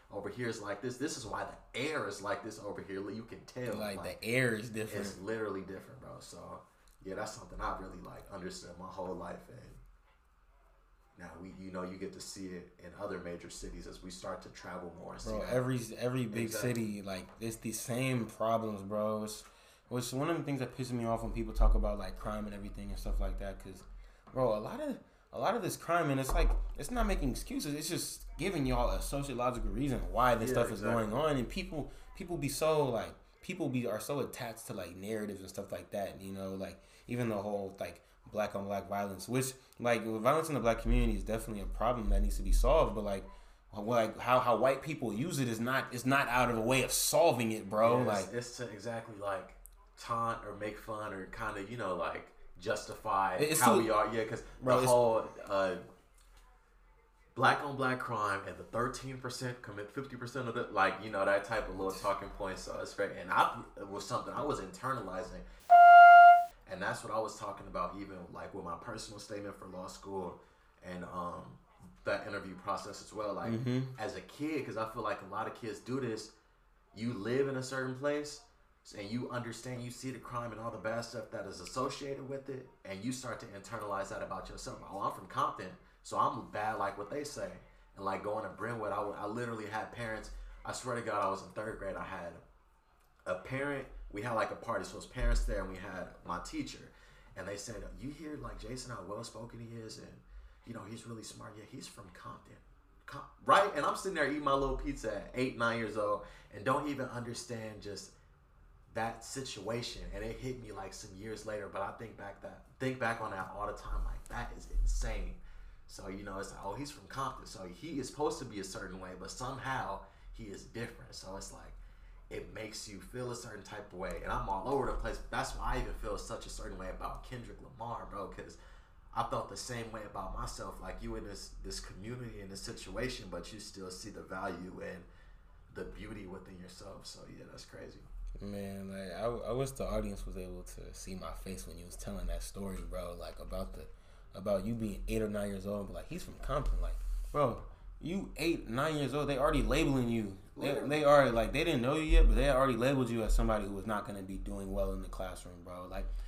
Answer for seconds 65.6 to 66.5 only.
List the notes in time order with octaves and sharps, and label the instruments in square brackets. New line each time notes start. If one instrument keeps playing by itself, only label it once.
[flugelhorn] F5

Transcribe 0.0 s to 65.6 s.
Over here is like this. This is why the air is like this over here. You can tell. Like, like the air is different. It's literally different, bro. So yeah, that's something I really like understood my whole life and now we, you know, you get to see it in other major cities as we start to travel more. Bro, every every big exactly. city, like it's the same problems, bro. It's, it's one of the things that pisses me off when people talk about like crime and everything and stuff like that. Cause, bro, a lot of a lot of this crime and it's like it's not making excuses. It's just giving y'all a sociological reason why this yeah, stuff exactly. is going on, and people people be so like people be are so attached to like narratives and stuff like that. You know, like even the whole like black on black violence, which like violence in the black community is definitely a problem that needs to be solved. But like, like how how white people use it is not is not out of a way of solving it, bro. Yeah, like it's to exactly like taunt or make fun or kind of you know like justify how too, we are. Yeah, because the whole uh, black on black crime and the thirteen percent commit fifty percent of it, like you know that type of little talking points. So it's very and I it was something I was internalizing